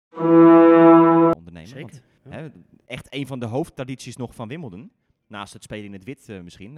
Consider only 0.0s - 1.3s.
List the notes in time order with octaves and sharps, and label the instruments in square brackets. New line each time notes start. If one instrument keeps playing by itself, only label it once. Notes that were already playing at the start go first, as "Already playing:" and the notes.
[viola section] E3